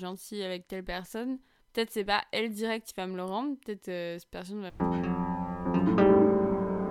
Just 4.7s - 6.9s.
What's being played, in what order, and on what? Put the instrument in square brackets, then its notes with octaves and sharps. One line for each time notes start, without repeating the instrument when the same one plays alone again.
[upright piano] F2 [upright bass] G3
[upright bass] F#3
[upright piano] F2
[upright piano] F#2 [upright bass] F3
[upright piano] A2
[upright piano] G#2 [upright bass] G3
[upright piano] A2
A2